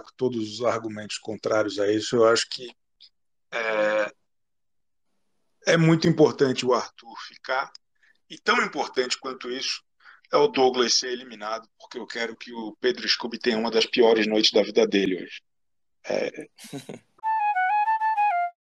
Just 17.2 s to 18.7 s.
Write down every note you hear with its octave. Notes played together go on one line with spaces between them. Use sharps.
A5
G#5
F#5
G#5
A5
A5
G#5
F5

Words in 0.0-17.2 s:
com todos os argumentos contrários a isso, eu acho que é, é muito importante o Arthur ficar, e tão importante quanto isso é o Douglas ser eliminado, porque eu quero que o Pedro Scooby tenha uma das piores noites da vida dele hoje. É...